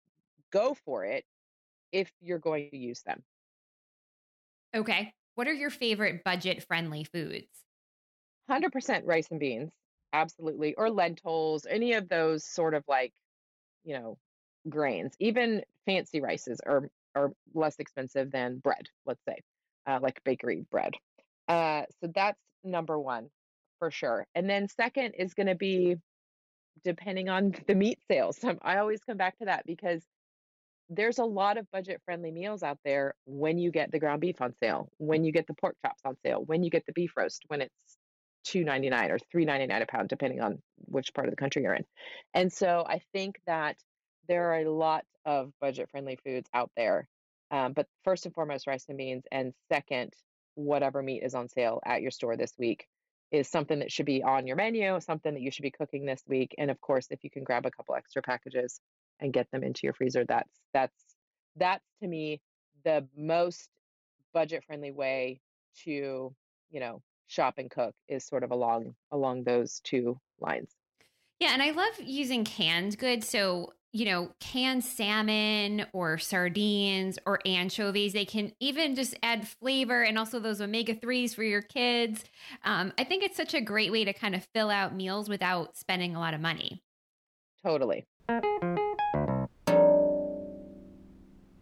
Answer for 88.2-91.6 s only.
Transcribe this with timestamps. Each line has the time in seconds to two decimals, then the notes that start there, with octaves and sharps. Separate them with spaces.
88.29 A#3
88.43 G#4
88.62 F3
88.77 G#4
88.99 G#5
89.14 D2
89.28 C2
89.67 F2 G3 D4 D#4 C#5 A5